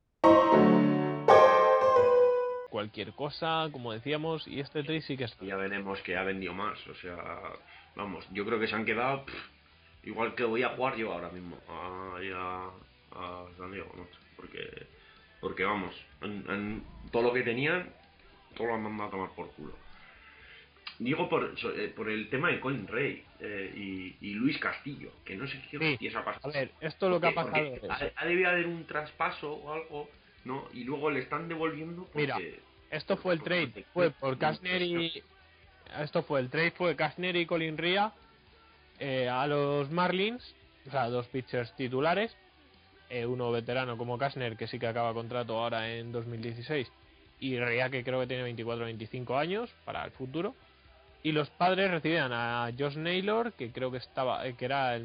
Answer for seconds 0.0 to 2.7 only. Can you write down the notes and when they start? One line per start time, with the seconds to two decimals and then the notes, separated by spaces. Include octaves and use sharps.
0.24 E4 C5 D#5 A#5 C#6
0.52 D3 F#3 A3
1.28 A4 C5 D#5 G5 D6 G#6
1.81 C5
1.96 B4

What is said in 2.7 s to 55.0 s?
cualquier cosa, como decíamos, y este trade sí que es... Ya veremos que ha vendido más, o sea, vamos, yo creo que se han quedado pff, igual que voy a jugar yo ahora mismo, ahí a, a San Diego, no sé, porque, porque vamos, en, en todo lo que tenían, todo lo han mandado a tomar por culo. Digo por, eh, por el tema de Colin Rey eh, y, y Luis Castillo, que no sé qué Sí, ha pasado. A ver, esto lo que ha pasado es... Ha, ha debido haber un traspaso o algo, ¿no? Y luego le están devolviendo porque... Mira, Esto fue el trade, fue por Kastner y... Esto fue el trade, fue Kastner y Colin Ria eh, a los Marlins, o sea, dos pitchers titulares, eh, uno veterano como Kastner, que sí que acaba contrato ahora en 2016, y Ria, que creo que tiene 24 o 25 años para el futuro. Y los padres recibían a Josh Naylor, que creo que estaba eh, que era el